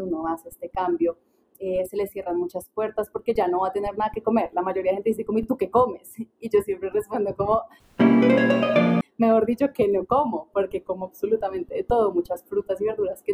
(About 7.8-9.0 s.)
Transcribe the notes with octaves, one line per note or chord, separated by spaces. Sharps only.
B2 G3 A#3 C#4 E4
B4
C5
C#5
C#5
D#5
C#3 F3 A#3 D4 D5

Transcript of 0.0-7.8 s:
uno hace este cambio eh, se le cierran muchas puertas porque ya no va a tener nada que comer. La mayoría de gente dice, ¿y tú qué comes? Y yo siempre respondo como,